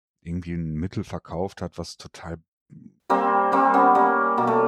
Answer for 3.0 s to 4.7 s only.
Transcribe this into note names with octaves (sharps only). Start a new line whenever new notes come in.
G3 A#3 C4
G3 A#3 C4
B3 C#4
G3 A#3
B2 A#3
A3